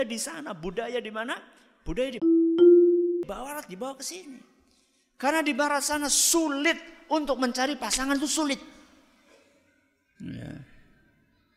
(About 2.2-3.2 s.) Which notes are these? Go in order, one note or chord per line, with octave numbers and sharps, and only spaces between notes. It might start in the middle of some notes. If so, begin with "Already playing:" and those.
E4
F4